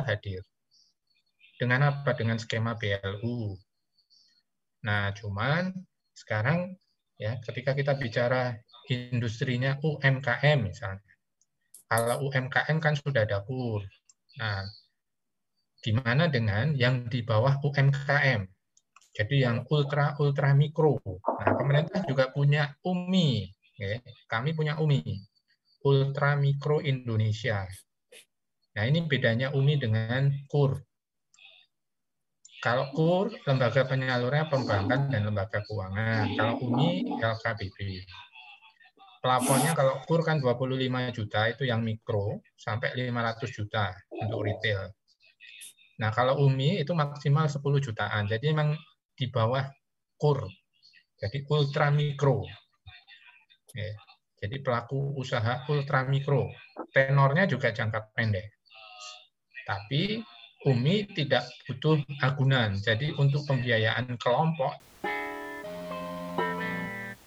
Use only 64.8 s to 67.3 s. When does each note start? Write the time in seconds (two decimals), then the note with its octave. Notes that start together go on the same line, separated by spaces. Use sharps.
65.04 D4 E4 F#4 G#4
65.64 F2 D#5
65.91 C5
66.38 C4 A4 B5
66.58 A#2 G3 B4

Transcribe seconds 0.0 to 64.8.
hadir. Dengan apa? Dengan skema BLU. Nah, cuman sekarang ya ketika kita bicara industrinya UMKM misalnya, kalau UMKM kan sudah ada KUR. Nah, gimana dengan yang di bawah UMKM? Jadi yang ultra ultra mikro. Nah, pemerintah juga punya UMI. Ya. Kami punya UMI, Ultra Mikro Indonesia. Nah, ini bedanya UMI dengan KUR. Kalau KUR, lembaga penyalurnya perbankan dan lembaga keuangan. Kalau UMI, LKBB plafonnya kalau kur kan 25 juta itu yang mikro sampai 500 juta untuk retail. Nah, kalau UMI itu maksimal 10 jutaan. Jadi memang di bawah kur. Jadi ultra mikro. Ya. Jadi pelaku usaha ultra mikro. Tenornya juga jangka pendek. Tapi UMI tidak butuh agunan. Jadi untuk pembiayaan kelompok